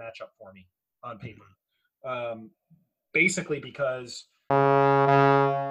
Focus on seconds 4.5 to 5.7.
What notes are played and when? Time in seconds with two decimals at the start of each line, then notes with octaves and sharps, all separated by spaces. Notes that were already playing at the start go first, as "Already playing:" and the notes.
Already playing: C#3
5.07 C#3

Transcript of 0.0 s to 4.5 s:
matchup for me on paper. Um, basically, because